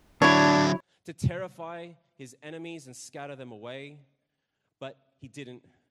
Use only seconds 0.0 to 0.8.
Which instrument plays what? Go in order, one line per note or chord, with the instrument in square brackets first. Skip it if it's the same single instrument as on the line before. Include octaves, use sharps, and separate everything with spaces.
[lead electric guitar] D3 F#3 [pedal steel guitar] D4 [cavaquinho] E4 C#5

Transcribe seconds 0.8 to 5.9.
to terrify his enemies and scatter them away, but he didn't